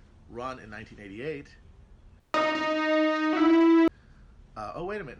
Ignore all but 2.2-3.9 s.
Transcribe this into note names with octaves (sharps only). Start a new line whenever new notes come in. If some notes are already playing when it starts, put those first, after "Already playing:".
D#4
D#4
F#4
E4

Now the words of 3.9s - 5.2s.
Uh, oh, wait a minute.